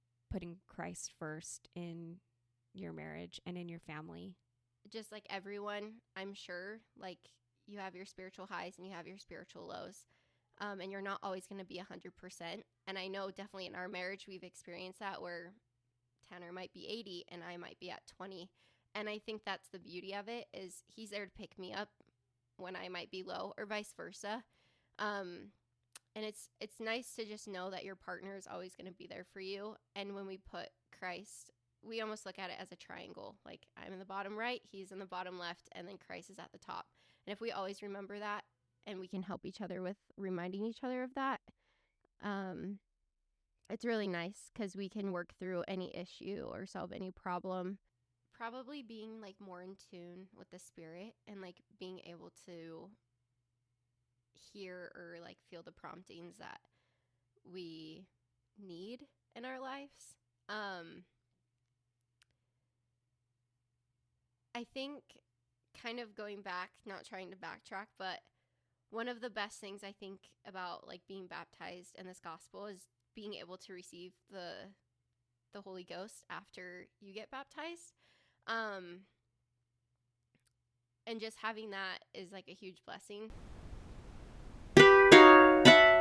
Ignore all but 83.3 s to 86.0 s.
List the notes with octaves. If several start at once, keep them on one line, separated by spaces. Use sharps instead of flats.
G4 B4
D#4 F#4 C#5 F5
E5 F#5 A5 B5